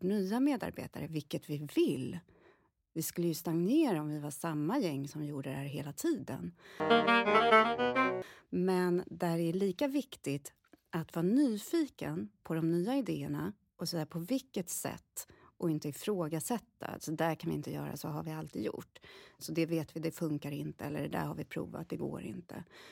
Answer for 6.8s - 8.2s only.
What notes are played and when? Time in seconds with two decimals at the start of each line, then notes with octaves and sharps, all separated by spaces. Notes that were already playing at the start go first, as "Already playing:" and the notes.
Already playing: G2 D#3
6.90 A#3
6.99 G3
7.08 A#3
7.25 D#2 G#3
7.34 A3
7.39 A#3
7.52 D#2 A3
7.64 A#3
7.78 B2 B3
7.96 C4
8.05 F#3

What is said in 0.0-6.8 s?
nya medarbetare, vilket vi vill. Vi skulle ju stagnera om vi var samma gäng som gjorde det här hela tiden.